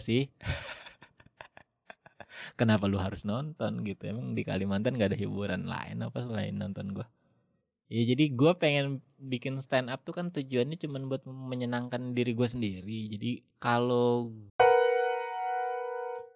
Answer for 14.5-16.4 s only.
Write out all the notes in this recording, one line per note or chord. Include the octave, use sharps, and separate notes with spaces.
A#4 B4 F#5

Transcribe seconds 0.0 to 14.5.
sih. Kenapa lu harus nonton gitu? Emang di Kalimantan gak ada hiburan lain apa selain nonton gue ya jadi gue pengen bikin stand up tuh kan tujuannya cuma buat menyenangkan diri gue sendiri. Jadi kalau